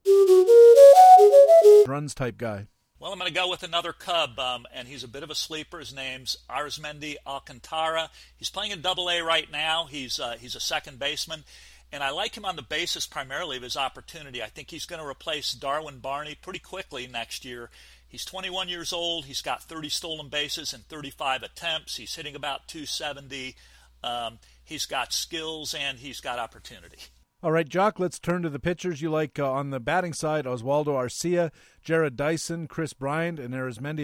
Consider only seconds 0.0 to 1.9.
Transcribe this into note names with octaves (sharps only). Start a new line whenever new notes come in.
G4
F#4
A#4
C#5
F#5
G#4
C#5
E5
G#4